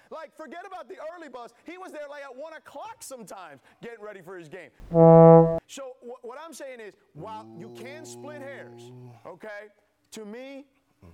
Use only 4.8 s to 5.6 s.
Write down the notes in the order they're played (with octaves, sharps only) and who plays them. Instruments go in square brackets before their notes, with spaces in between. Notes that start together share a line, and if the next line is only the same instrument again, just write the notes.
[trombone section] E3